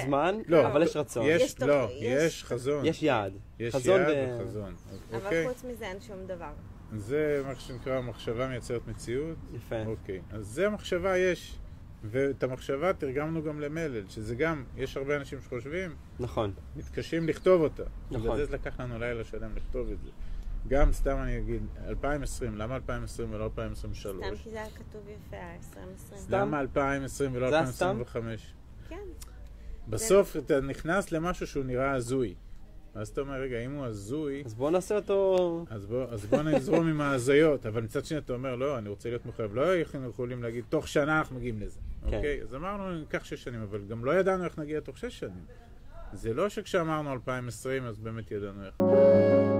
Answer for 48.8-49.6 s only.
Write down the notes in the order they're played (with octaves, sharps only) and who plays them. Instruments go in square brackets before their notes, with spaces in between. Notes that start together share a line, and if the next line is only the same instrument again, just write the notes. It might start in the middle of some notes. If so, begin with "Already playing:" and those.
Already playing: [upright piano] G#2 F#3 C#4
[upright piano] G#4 [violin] C#5
[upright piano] G#2
C#4